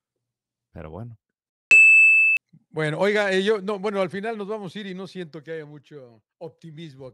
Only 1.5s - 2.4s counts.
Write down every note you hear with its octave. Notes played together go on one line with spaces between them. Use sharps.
E7